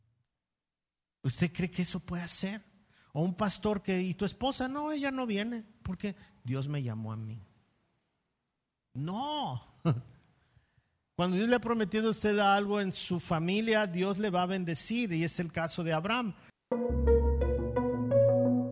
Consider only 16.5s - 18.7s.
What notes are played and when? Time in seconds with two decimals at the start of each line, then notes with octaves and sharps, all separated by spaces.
16.72 A#3 B4
16.89 C#2
17.06 C#2 A#4
17.24 C#2
17.41 A#2 B4
17.58 A#2
17.76 B3 B4
17.93 A#2
18.11 A#2 C#5
18.29 B3
18.45 B3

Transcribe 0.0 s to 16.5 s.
¿Usted cree que eso puede hacer? O un pastor que, ¿y tu esposa? No, ella no viene, porque Dios me llamó a mí. No. Cuando Dios le ha prometido a usted algo en su familia, Dios le va a bendecir, y es el caso de Abraham.